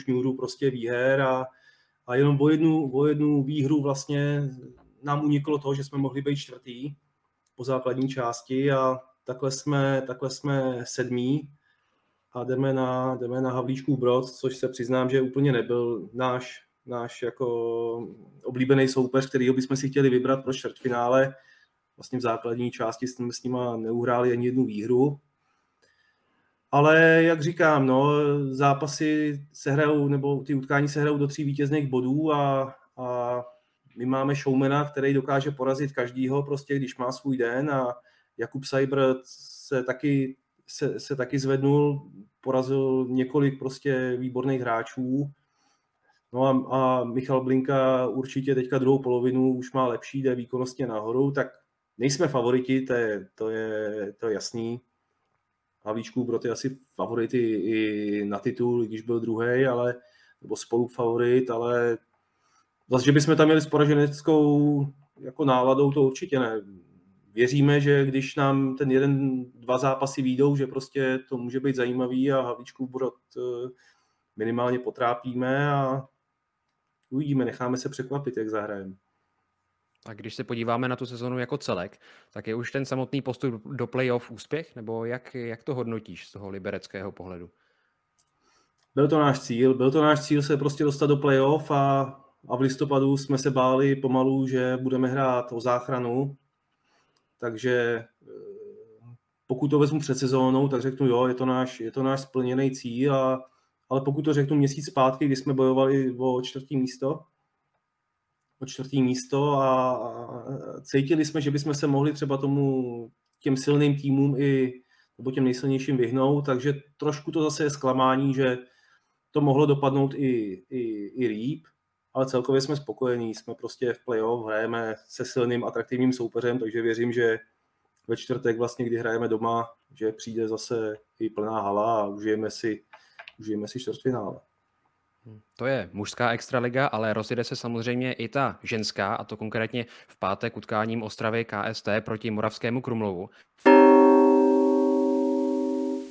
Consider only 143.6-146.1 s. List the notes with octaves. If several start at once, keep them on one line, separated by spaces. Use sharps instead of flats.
C4 D#4 G4 C#5 A#5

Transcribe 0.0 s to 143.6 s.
šňůru prostě výher a, a jenom o jednu, o jednu výhru vlastně nám uniklo to, že jsme mohli být čtvrtý po základní části a takhle jsme, takhle jsme sedmí a jdeme na, jdeme na Havlíčků Brod, což se přiznám, že úplně nebyl náš náš jako oblíbený soupeř, který bychom si chtěli vybrat pro čtvrtfinále. Vlastně v základní části jsme s nima neuhráli ani jednu výhru. Ale jak říkám, no, zápasy se hrajou, nebo ty utkání se hrajou do tří vítězných bodů a, a my máme showmana, který dokáže porazit každýho, prostě když má svůj den a Jakub Seibert se taky, se, se taky zvednul, porazil několik prostě výborných hráčů No a, a Michal Blinka určitě teďka druhou polovinu už má lepší, jde výkonnostně nahoru, tak nejsme favoriti, to je, to je, to je jasný. Havlíčků Brod je asi favority i na titul, když byl druhý, ale nebo spolu favorit, ale zase, že bychom tam měli s poraženeckou jako náladou, to určitě ne. Věříme, že když nám ten jeden, dva zápasy výjdou, že prostě to může být zajímavý a Havlíčků Brod eh, minimálně potrápíme a uvidíme, necháme se překvapit, jak zahrajeme. A když se podíváme na tu sezonu jako celek, tak je už ten samotný postup do playoff úspěch, nebo jak, jak to hodnotíš z toho libereckého pohledu? Byl to náš cíl, byl to náš cíl se prostě dostat do playoff a, a v listopadu jsme se báli pomalu, že budeme hrát o záchranu, takže eh, pokud to vezmu před sezónou, tak řeknu jo, je to náš, je to náš splněný cíl a ale pokud to řeknu měsíc zpátky, kdy jsme bojovali o čtvrtý místo, o čtvrtý místo a cítili jsme, že bychom se mohli třeba tomu těm silným týmům i nebo těm nejsilnějším vyhnout, takže trošku to zase je zklamání, že to mohlo dopadnout i, i, i líp, ale celkově jsme spokojení, jsme prostě v playoff, hrajeme se silným, atraktivním soupeřem, takže věřím, že ve čtvrtek vlastně, kdy hrajeme doma, že přijde zase i plná hala a užijeme si, užijeme si čtvrtfinále. To je mužská extraliga, ale rozjede se samozřejmě i ta ženská, a to konkrétně v pátek utkáním Ostravy KST proti Moravskému Krumlovu.